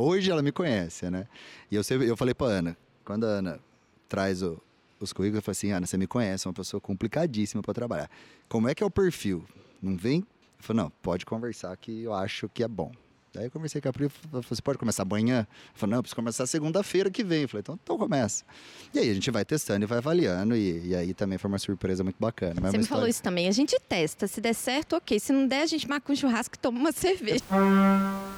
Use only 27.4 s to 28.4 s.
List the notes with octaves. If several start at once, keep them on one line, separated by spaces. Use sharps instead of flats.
G3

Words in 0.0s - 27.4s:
Hoje ela me conhece, né? E eu, sempre, eu falei pra Ana, quando a Ana traz o, os currículos, eu falei assim, Ana, você me conhece, é uma pessoa complicadíssima para trabalhar. Como é que é o perfil? Não vem? Eu falei, não, pode conversar que eu acho que é bom. Daí eu conversei com a Pri, falei, você pode começar amanhã? Eu falei, não, preciso começar segunda-feira que vem. Eu falei, então, então começa. E aí a gente vai testando e vai avaliando, e, e aí também foi uma surpresa muito bacana. Mas Você uma me falou história- isso também. A gente testa. Se der certo, ok. Se não der, a gente marca um churrasco e toma uma Eu cerveja.